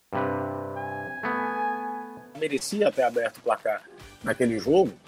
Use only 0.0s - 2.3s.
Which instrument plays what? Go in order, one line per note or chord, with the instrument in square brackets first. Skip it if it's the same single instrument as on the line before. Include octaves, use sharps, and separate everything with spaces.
[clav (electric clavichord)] G2 C3 B4
[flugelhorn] G#5
[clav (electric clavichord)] A3 B3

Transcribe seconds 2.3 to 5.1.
merecia ter aberto o placar naquele jogo,